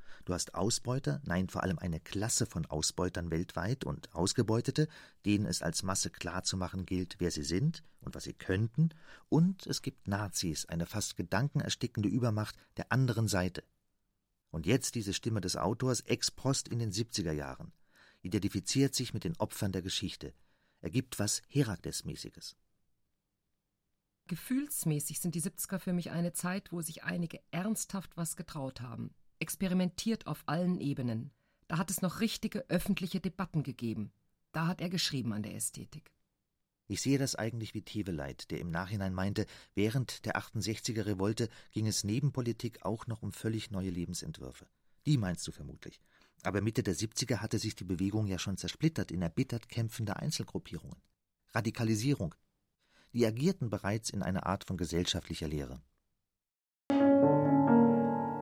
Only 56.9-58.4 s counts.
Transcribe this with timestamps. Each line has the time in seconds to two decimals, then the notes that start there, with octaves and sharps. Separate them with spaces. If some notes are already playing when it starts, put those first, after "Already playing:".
Already playing: C#4
57.00 C#4
57.22 D3
57.45 C#4
57.67 A#3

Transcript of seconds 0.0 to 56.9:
Du hast Ausbeuter, nein, vor allem eine Klasse von Ausbeutern weltweit und Ausgebeutete, denen es als Masse klarzumachen gilt, wer sie sind und was sie könnten. Und es gibt Nazis, eine fast gedankenerstickende Übermacht der anderen Seite. Und jetzt diese Stimme des Autors ex post in den 70er Jahren identifiziert sich mit den Opfern der Geschichte, ergibt was Herakles-mäßiges. Gefühlsmäßig sind die 70er für mich eine Zeit, wo sich einige ernsthaft was getraut haben. Experimentiert auf allen Ebenen. Da hat es noch richtige öffentliche Debatten gegeben. Da hat er geschrieben an der Ästhetik. Ich sehe das eigentlich wie Teveleit, der im Nachhinein meinte, während der 68er Revolte ging es neben Politik auch noch um völlig neue Lebensentwürfe. Die meinst du vermutlich. Aber Mitte der 70er hatte sich die Bewegung ja schon zersplittert in erbittert kämpfende Einzelgruppierungen. Radikalisierung. Die agierten bereits in einer Art von gesellschaftlicher Lehre.